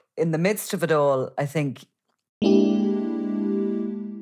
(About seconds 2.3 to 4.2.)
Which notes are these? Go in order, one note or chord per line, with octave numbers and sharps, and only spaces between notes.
G#3 A#3 D4 E4 G4